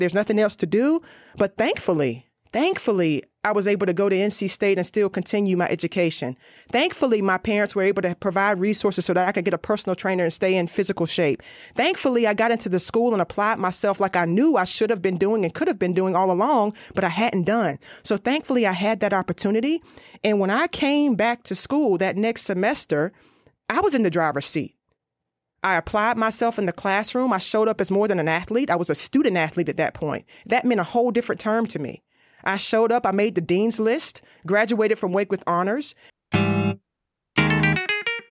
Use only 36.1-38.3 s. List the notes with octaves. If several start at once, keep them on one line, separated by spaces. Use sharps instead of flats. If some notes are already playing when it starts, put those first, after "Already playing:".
G#2 E3 G3
D#2 D#3 G#3 A#4
A4
G4
F#4
G#4
A#4